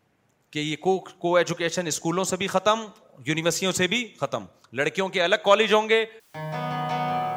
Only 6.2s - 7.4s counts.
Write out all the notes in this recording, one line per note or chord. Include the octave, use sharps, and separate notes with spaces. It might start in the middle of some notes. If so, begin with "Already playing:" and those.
D#3
F#3 B3
D#3
F#3 B3
A#2